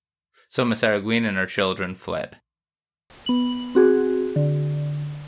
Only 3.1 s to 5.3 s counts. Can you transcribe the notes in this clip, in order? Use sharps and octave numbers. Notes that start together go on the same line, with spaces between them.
B3 F#7
C4 F#4 G#4
D3